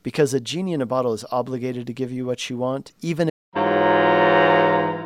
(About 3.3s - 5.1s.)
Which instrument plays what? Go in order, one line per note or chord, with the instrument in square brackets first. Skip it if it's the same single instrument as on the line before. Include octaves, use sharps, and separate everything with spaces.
[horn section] G#2 E3 F#3 F4 A#5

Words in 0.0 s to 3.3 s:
Because a genie in a bottle is obligated to give you what you want, even